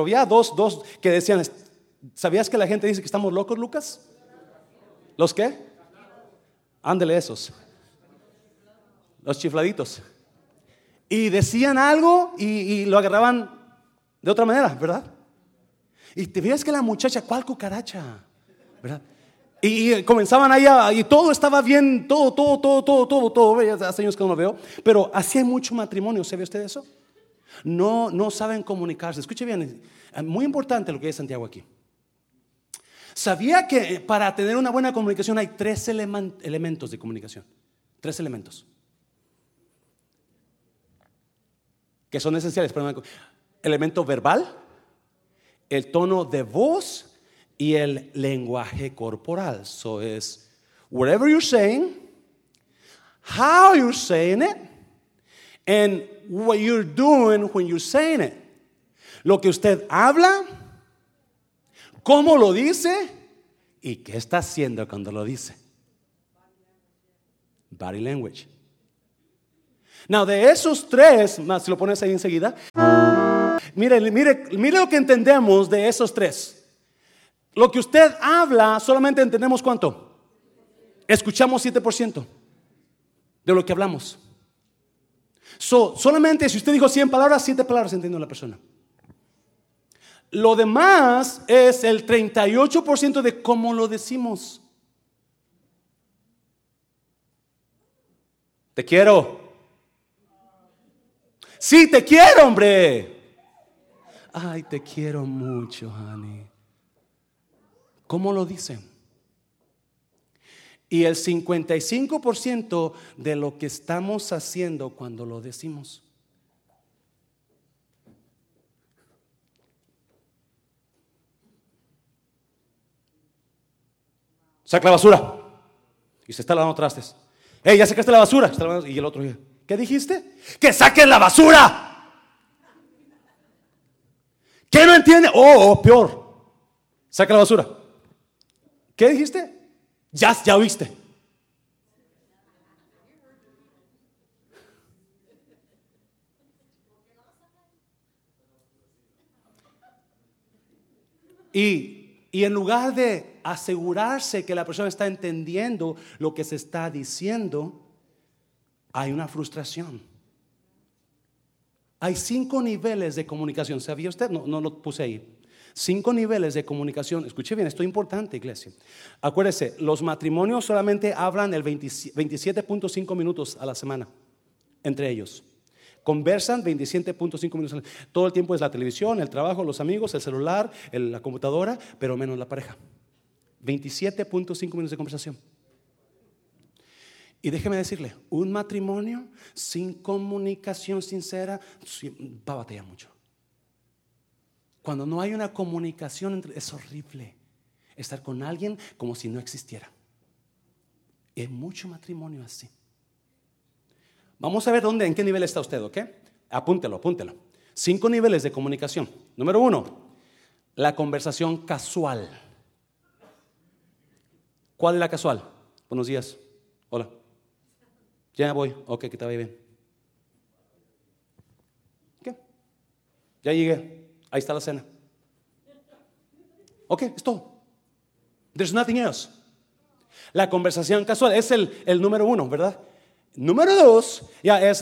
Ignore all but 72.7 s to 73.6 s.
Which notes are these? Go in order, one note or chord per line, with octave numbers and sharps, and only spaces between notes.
A#2 E4
G3 A#3